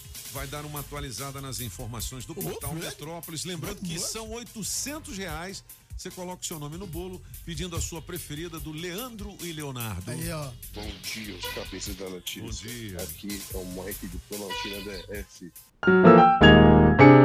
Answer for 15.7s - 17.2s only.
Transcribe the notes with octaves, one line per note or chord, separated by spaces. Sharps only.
F#3 F6
E3 F3 A#3 A4 E6
G5 E6
D#1 G#3 A#3 D#4 G#6 F7
C3 D4 G#4 C#7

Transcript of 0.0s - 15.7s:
vai dar uma atualizada nas informações do portal Fred. Metrópolis. Lembrando que são 800 reais. Você coloca o seu nome no bolo, pedindo a sua preferida do Leandro e Leonardo. Aí, ó. Bom dia, os cabeças da notícia. Bom dia. Aqui é o Mike de Planaltina DF.